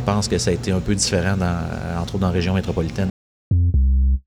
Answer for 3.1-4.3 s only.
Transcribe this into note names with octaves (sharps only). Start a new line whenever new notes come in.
F2
C2